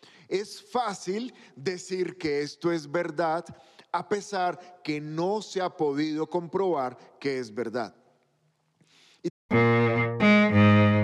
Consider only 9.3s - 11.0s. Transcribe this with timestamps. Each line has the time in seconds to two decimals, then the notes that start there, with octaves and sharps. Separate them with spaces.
9.51 A#2
10.20 G#3
10.53 G#2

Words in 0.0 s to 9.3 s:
es fácil decir que esto es verdad a pesar que no se ha podido comprobar que es verdad. Y